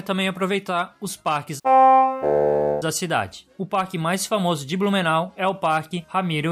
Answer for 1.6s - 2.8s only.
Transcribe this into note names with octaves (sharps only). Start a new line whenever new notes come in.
C4
D2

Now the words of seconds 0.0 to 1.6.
também aproveitar os parques